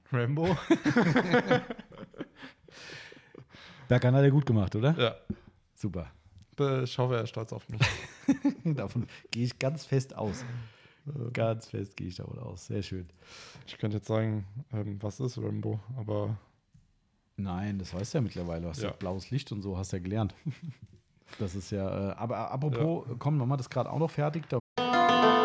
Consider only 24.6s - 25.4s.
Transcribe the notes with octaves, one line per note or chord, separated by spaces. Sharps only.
B3
F4
B3
A3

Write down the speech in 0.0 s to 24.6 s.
Rambo? Berghahn hat er gut gemacht, oder? ja. Super. Ich hoffe, er ist stolz auf mich. Davon gehe ich ganz fest aus. Ganz fest gehe ich davon aus. Sehr schön. Ich könnte jetzt sagen, ähm, was ist Rambo? Aber Nein, das weißt du ja mittlerweile. Du hast ja. Ja. blaues Licht und so, hast ja gelernt. Das ist ja, äh, aber apropos, komm, machen wir das gerade auch noch fertig, da,